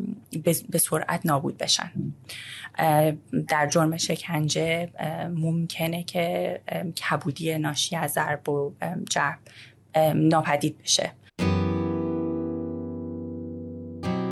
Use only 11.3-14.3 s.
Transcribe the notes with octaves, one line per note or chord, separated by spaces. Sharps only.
F#2 E3 B3 E4 G4
B2 F#3 C4 E4 G4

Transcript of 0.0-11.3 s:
به سرعت نابود بشن. در جرم شکنجه ممکنه که کبودی ناشی از ضرب و جرب ناپدید بشه.